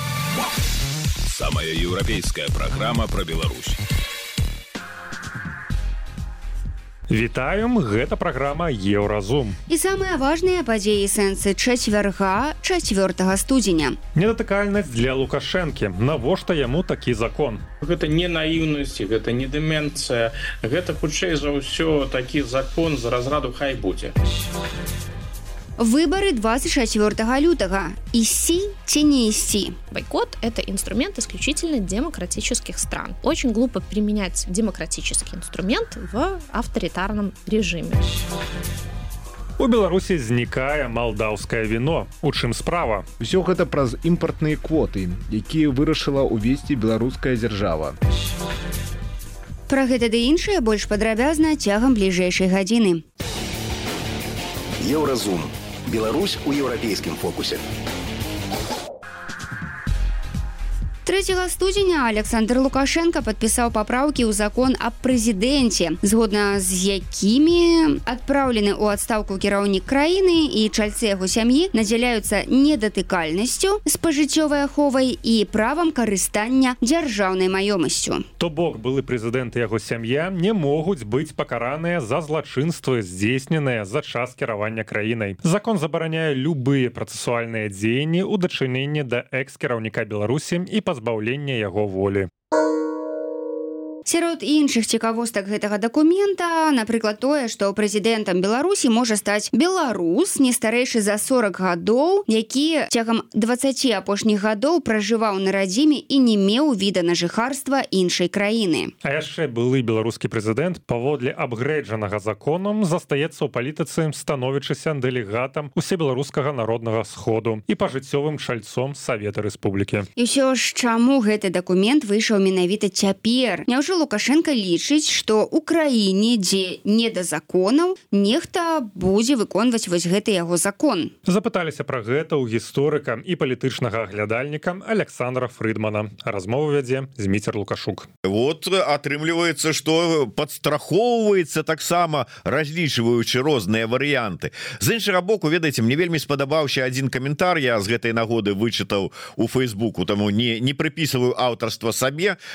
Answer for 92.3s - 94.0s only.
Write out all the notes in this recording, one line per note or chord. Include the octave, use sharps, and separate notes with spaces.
D#4 A#4 B4 C#5